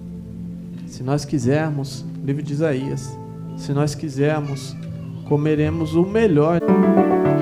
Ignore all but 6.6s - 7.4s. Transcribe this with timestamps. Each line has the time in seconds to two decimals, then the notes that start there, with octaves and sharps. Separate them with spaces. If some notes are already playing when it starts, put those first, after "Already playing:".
Already playing: A3 D4
6.68 F#3 G3
6.83 E4
6.97 D4 F#4
7.11 F#4
7.25 D3 E4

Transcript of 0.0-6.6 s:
se nós quisermos, livro de Isaías, se nós quisermos, comeremos o melhor